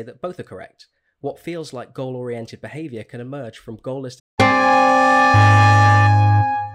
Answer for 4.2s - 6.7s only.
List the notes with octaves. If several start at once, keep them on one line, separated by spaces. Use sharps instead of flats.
C4 D5 G#5
G#2